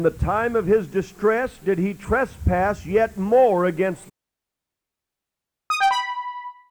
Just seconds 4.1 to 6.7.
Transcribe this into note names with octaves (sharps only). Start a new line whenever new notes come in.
D#6
G5
B5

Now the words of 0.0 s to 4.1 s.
the time of his distress did he trespass yet more against